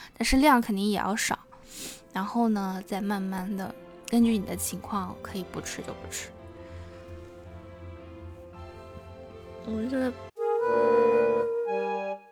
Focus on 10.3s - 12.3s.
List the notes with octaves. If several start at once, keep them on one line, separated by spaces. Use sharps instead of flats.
G#4 A#4
D2 A#2 B4
G3 G#5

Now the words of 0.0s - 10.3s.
但是量肯定也要少。然后呢，再慢慢的根据你的情况，可以不吃就不吃。我这个